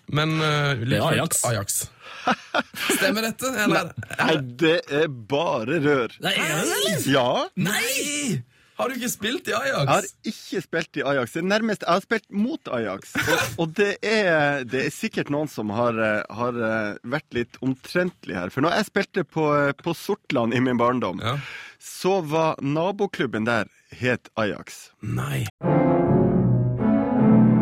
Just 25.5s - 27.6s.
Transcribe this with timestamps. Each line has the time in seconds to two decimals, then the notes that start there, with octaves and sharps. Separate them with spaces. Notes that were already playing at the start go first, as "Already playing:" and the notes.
25.62 D3 E3 F3 C4 C#4
26.04 G#1 D2 A2 C#3 F3 F#3
26.40 B2
26.77 A3 B3 C#4
27.17 B2 D3 E3 F#3 A3 C4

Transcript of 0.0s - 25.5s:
Men Det er Ajax. Ajax. Stemmer dette? Eller? Nei, det er bare rør. Nei, er det det, eller? Ja. Nei! Har du ikke spilt i Ajax? Jeg har ikke spilt i Ajax. Det er nærmest, Jeg har spilt mot Ajax. Og, og det, er, det er sikkert noen som har, eh, har eh, vært litt omtrentlig her. For når jeg spilte på, eh, på Sortland i min barndom, Ja. så var naboklubben der het Ajax. Nei.